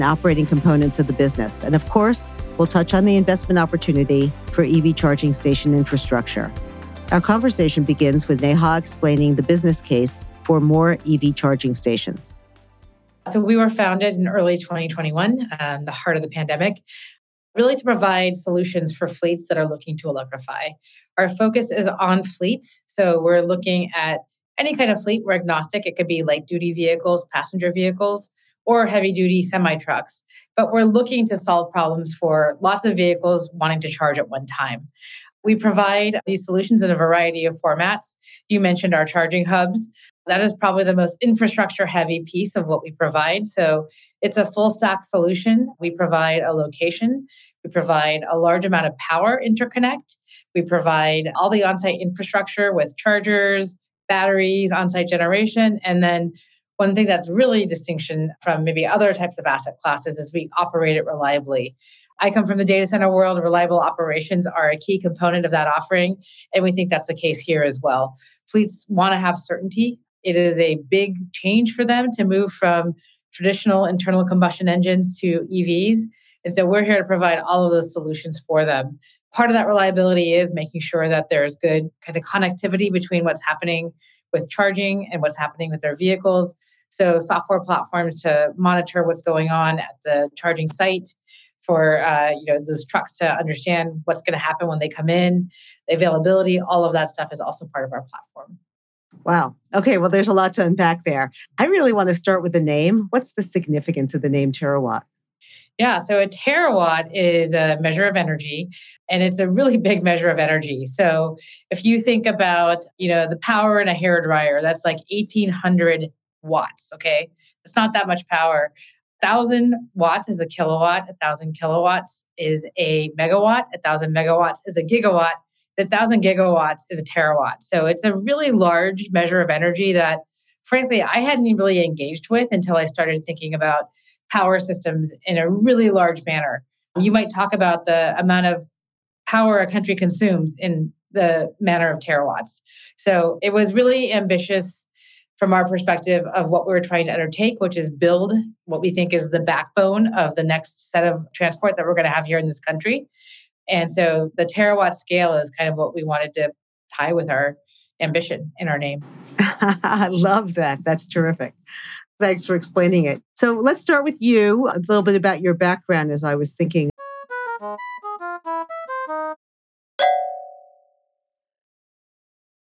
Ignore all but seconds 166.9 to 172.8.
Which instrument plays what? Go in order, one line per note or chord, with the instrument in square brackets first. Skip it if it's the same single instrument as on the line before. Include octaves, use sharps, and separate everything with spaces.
[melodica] C#5
B4
A#4
G#3
B5
G#4
F4
E4
E5
C5
D#4
[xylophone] C#5 D5 F5 F#5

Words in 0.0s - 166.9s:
operating components of the business. And of course, we'll touch on the investment opportunity for EV charging station infrastructure. Our conversation begins with Neha explaining the business case for more EV charging stations. So, we were founded in early 2021, um, the heart of the pandemic, really to provide solutions for fleets that are looking to electrify. Our focus is on fleets. So, we're looking at any kind of fleet. We're agnostic. It could be light duty vehicles, passenger vehicles, or heavy duty semi trucks. But we're looking to solve problems for lots of vehicles wanting to charge at one time. We provide these solutions in a variety of formats. You mentioned our charging hubs. That is probably the most infrastructure heavy piece of what we provide. So it's a full stack solution. We provide a location, we provide a large amount of power interconnect, we provide all the on site infrastructure with chargers, batteries, on site generation, and then one thing that's really distinction from maybe other types of asset classes is we operate it reliably. I come from the data center world. Reliable operations are a key component of that offering. And we think that's the case here as well. Fleets want to have certainty. It is a big change for them to move from traditional internal combustion engines to EVs. And so we're here to provide all of those solutions for them. Part of that reliability is making sure that there's good kind of connectivity between what's happening with charging and what's happening with their vehicles. So, software platforms to monitor what's going on at the charging site, for uh, you know those trucks to understand what's going to happen when they come in, the availability, all of that stuff is also part of our platform. Wow. Okay. Well, there's a lot to unpack there. I really want to start with the name. What's the significance of the name terawatt? Yeah, so a terawatt is a measure of energy and it's a really big measure of energy. So if you think about, you know, the power in a hair dryer, that's like 1800 watts, okay? It's not that much power thousand watts is a kilowatt, a thousand kilowatts is a megawatt, a thousand megawatts is a gigawatt, a thousand gigawatts is a terawatt. So it's a really large measure of energy that, frankly, I hadn't really engaged with until I started thinking about power systems in a really large manner. You might talk about the amount of power a country consumes in the manner of terawatts. So it was really ambitious from our perspective of what we were trying to undertake, which is build what we think is the backbone of the next set of transport that we're going to have here in this country. And so the terawatt scale is kind of what we wanted to tie with our ambition in our name. I love that. That's terrific. Thanks for explaining it. So let's start with you, a little bit about your background as I was thinking